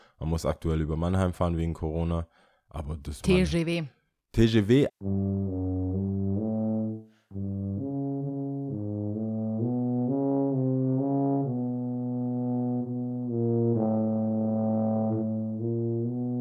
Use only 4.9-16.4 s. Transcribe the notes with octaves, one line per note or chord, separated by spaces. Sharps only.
G2
F#2
G2
A2
G2
C#3
C#3
G#2
A2
B2
C#3
C3
C#3
B2
B2
A#2
A2
A2
A#2
B2